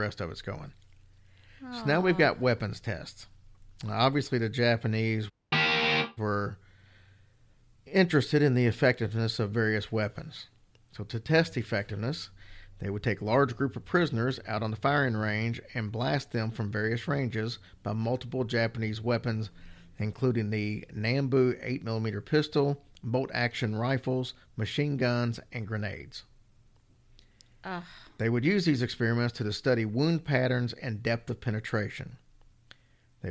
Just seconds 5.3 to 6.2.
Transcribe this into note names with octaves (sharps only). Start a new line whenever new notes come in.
A#3 G4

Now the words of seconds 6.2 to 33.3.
were interested in the effectiveness of various weapons. So to test effectiveness, they would take a large group of prisoners out on the firing range and blast them from various ranges by multiple Japanese weapons, including the Nambu 8mm pistol, bolt action rifles, machine guns, and grenades. Ugh. They would use these experiments to study wound patterns and depth of penetration. They